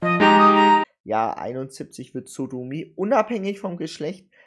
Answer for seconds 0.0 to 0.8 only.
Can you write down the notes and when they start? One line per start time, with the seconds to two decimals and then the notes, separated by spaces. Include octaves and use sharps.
0.02 F3 D#5
0.20 G#3 D#4 G4 A#5
0.38 D#6
0.54 A#5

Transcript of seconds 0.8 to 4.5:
Jahr 71 wird Sodomie unabhängig vom Geschlecht